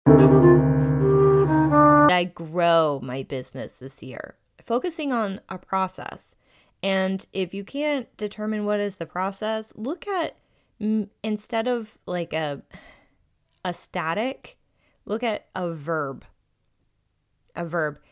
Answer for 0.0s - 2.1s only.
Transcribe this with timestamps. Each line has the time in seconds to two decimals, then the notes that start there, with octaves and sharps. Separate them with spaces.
0.06 D2 C3 D#3 A4
0.18 G4
0.30 G4
0.41 F4
1.00 G4
1.46 D#4
1.69 D4